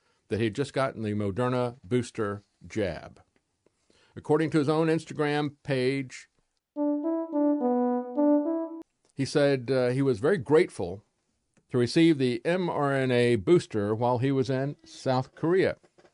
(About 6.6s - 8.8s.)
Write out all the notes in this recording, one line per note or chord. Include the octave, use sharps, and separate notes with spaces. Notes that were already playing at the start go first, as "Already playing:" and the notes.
D4
E4
D4
B3
D4
E4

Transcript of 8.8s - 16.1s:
he said uh, he was very grateful to receive the mRNA booster while he was in South Korea.